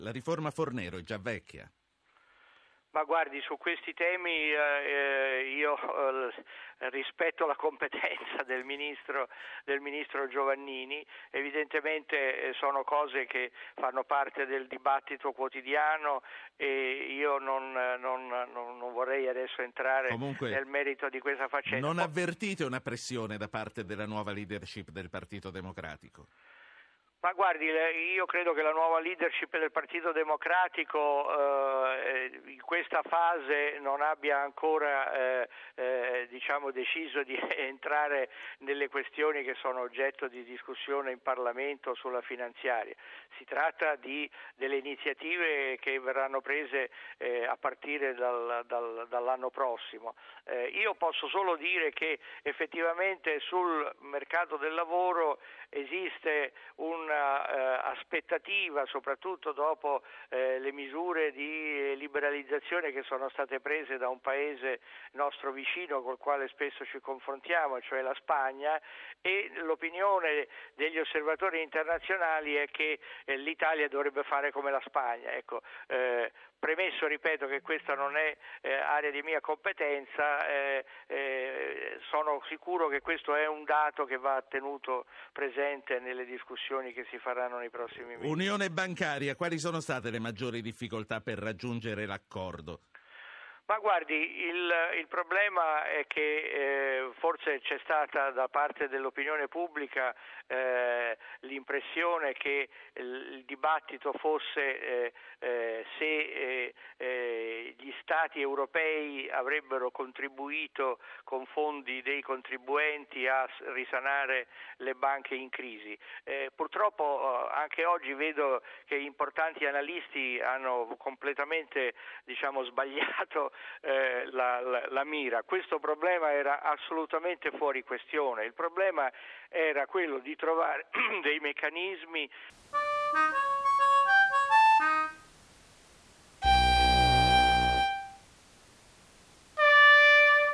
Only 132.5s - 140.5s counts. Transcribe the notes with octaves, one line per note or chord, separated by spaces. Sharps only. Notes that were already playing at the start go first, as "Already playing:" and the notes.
D5
D#4
C#5
C#6
C#5
G5
C#5
A5
D#4
B1 G5
D5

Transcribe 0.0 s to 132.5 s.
La riforma Fornero è già vecchia. Ma guardi, su questi temi eh, eh io eh, rispetto la competenza del ministro, del ministro Giovannini, evidentemente eh, sono cose che fanno parte del dibattito quotidiano e io non, non, non, non vorrei adesso entrare Comunque, nel merito di questa faccenda. Non avvertite una pressione da parte della nuova leadership del Partito Democratico? Ma guardi, io credo che la nuova leadership del Partito Democratico eh, in questa fase non abbia ancora eh, eh, diciamo, deciso di entrare nelle questioni che sono oggetto di discussione in Parlamento sulla finanziaria. Si tratta di, delle iniziative che verranno prese eh, a partire dal, dal, dall'anno prossimo. Eh, io posso solo dire che effettivamente sul mercato del lavoro esiste un'aspettativa, eh, soprattutto dopo eh, le misure di liberalizzazione che sono state prese da un paese nostro vicino col quale spesso ci confrontiamo, cioè la Spagna, e l'opinione degli osservatori internazionali è che eh, l'Italia dovrebbe fare come la Spagna. Ecco, eh, Premesso, ripeto, che questa non è eh, area di mia competenza, eh, eh, sono sicuro che questo è un dato che va tenuto presente nelle discussioni che si faranno nei prossimi mesi. Unione bancaria, quali sono state le maggiori difficoltà per raggiungere l'accordo? Ma guardi, il, il, problema è che eh, forse c'è stata da parte dell'opinione pubblica eh, l'impressione che il, dibattito fosse eh, eh se eh, eh, gli Stati europei avrebbero contribuito con fondi dei contribuenti a risanare le banche in crisi. purtroppo anche oggi vedo che importanti analisti hanno completamente diciamo, sbagliato eh, la, la, la mira. Questo problema era assolutamente fuori questione. Il problema era quello di trovare dei meccanismi